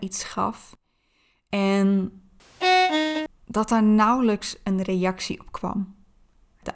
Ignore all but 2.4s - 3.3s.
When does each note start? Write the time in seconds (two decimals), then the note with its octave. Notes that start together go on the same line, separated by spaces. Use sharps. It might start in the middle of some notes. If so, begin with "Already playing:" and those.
2.61 F#4
2.91 D#4